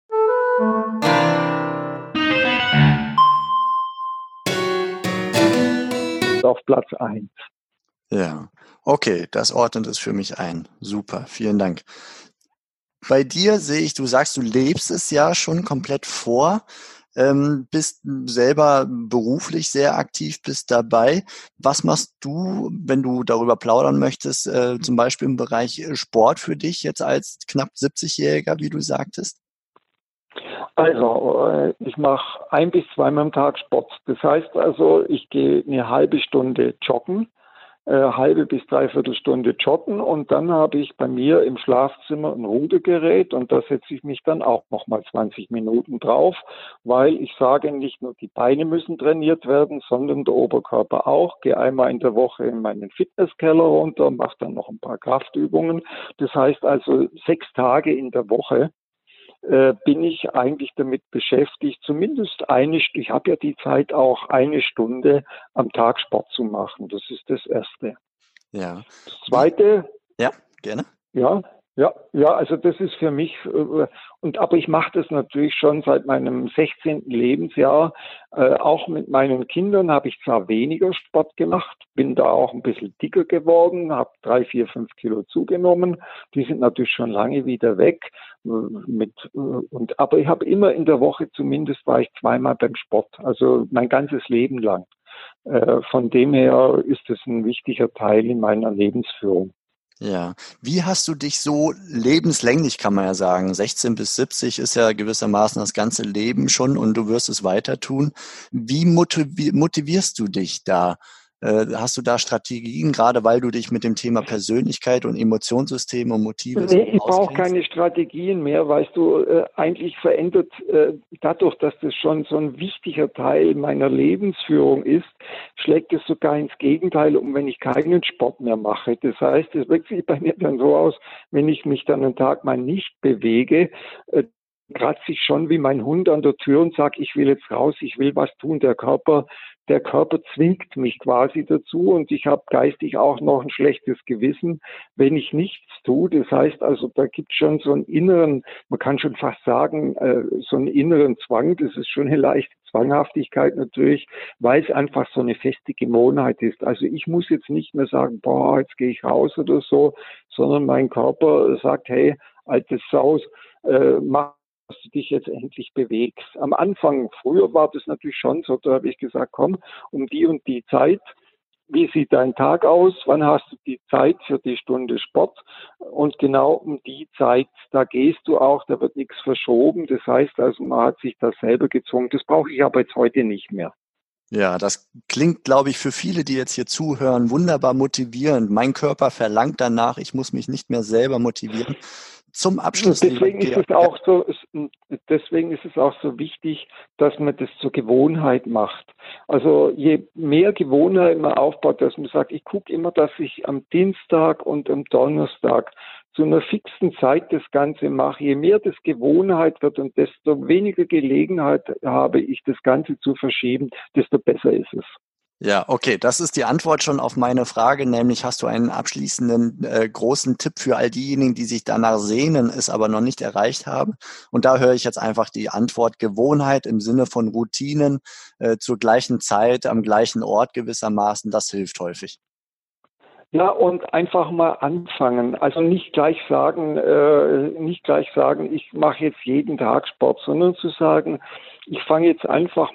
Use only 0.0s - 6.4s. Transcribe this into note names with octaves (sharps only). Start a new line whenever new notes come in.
A4
B4
A3
A3
C3 E3 A#3 D4
D#4
C5
B3
F#5
D2
C6
F#3 F#4 G4
D#3 F#3
A2 E3 F3 G3 D4 A5
B3
E4
F#4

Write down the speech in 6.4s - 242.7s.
auf Platz eins. Ja, okay, das ordnet es für mich ein. Super, vielen Dank. Bei dir sehe ich, du sagst, du lebst es ja schon komplett vor ähm, bist selber beruflich sehr aktiv, bist dabei. Was machst du, wenn du darüber plaudern möchtest, äh, zum Beispiel im Bereich äh, Sport für dich jetzt als knapp 70-Jähriger, wie du sagtest? Also, äh, ich mache ein bis zweimal am Tag Sport. Das heißt also, ich gehe eine halbe Stunde joggen äh, halbe bis dreiviertel Stunde joggen und dann habe ich bei mir im Schlafzimmer ein Rudergerät und da setze ich mich dann auch nochmal 20 Minuten drauf, weil ich sage, nicht nur die Beine müssen trainiert werden, sondern der Oberkörper auch. Gehe einmal in der Woche in meinen Fitnesskeller runter, mache dann noch ein paar Kraftübungen. Das heißt also sechs Tage in der Woche äh, bin ich eigentlich damit beschäftigt, zumindest eine, ich habe ja die Zeit auch eine Stunde am Tag Sport zu machen. Das ist das Erste. Ja. Das Zweite. Ja, gerne. Ja, ja, ja, also das ist für mich, äh, und aber ich mache das natürlich schon seit meinem 16. Lebensjahr. Äh, auch mit meinen Kindern habe ich zwar weniger Sport gemacht, bin da auch ein bisschen dicker geworden, habe drei, vier, fünf Kilo zugenommen. Die sind natürlich schon lange wieder weg. Äh, mit, äh, und, aber ich habe immer in der Woche zumindest war ich zweimal beim Sport, also mein ganzes Leben lang. Äh, von dem her ist es ein wichtiger Teil in meiner Lebensführung. Ja. Wie hast du dich so lebenslänglich, kann man ja sagen, 16 bis 70 ist ja gewissermaßen das ganze Leben schon und du wirst es weiter tun. Wie motivierst du dich da? Äh, hast du da Strategien, gerade weil du dich mit dem Thema Persönlichkeit und Emotionssysteme und Motive Nee, ich brauche keine Strategien mehr, weißt du, äh, eigentlich verändert äh, dadurch, dass das schon so ein wichtiger Teil meiner Lebensführung ist, schlägt es sogar ins Gegenteil um, wenn ich keinen Sport mehr mache. Das heißt, es wirkt sich bei mir dann so aus, wenn ich mich dann einen Tag mal nicht bewege, kratze ich schon wie mein Hund an der Tür und sage, ich will jetzt raus, ich will was tun. Der Körper, der Körper zwingt mich quasi dazu und ich habe geistig auch noch ein schlechtes Gewissen, wenn ich nichts tue. Das heißt also, da gibt es schon so einen inneren, man kann schon fast sagen, äh, so einen inneren Zwang. Das ist schon eine leichte Zwanghaftigkeit natürlich, weil es einfach so eine feste Gewohnheit ist. Also ich muss jetzt nicht mehr sagen, boah, jetzt gehe ich raus oder so, sondern mein Körper sagt, hey, altes Saus, äh, mach du dich jetzt endlich bewegst. Am Anfang, früher war das natürlich schon so, da habe ich gesagt, komm, um die und die Zeit, wie sieht dein Tag aus? Wann hast du die Zeit für die Stunde Sport? Und genau um die Zeit, da gehst du auch, da wird nichts verschoben. Das heißt also, man hat sich da selber gezwungen. Das brauche ich aber jetzt heute nicht mehr. Ja, das klingt, glaube ich, für viele, die jetzt hier zuhören, wunderbar motivierend. Mein Körper verlangt danach, ich muss mich nicht mehr selber motivieren zum Abschluss. Deswegen ist es auch so, deswegen ist es auch so wichtig, dass man das zur Gewohnheit macht. Also je mehr Gewohnheit man aufbaut, dass man sagt, ich gucke immer, dass ich am Dienstag und am Donnerstag zu einer fixen Zeit das Ganze mache. Je mehr das Gewohnheit wird und desto weniger Gelegenheit habe ich, das Ganze zu verschieben, desto besser ist es. Ja, okay, das ist die Antwort schon auf meine Frage, nämlich hast du einen abschließenden äh, großen Tipp für all diejenigen, die sich danach sehnen, es aber noch nicht erreicht haben? Und da höre ich jetzt einfach die Antwort Gewohnheit im Sinne von Routinen äh, zur gleichen Zeit, am gleichen Ort gewissermaßen, das hilft häufig. Ja, und einfach mal anfangen. Also nicht gleich sagen, äh, nicht gleich sagen, ich mache jetzt jeden Tag Sport, sondern zu sagen, ich fange jetzt einfach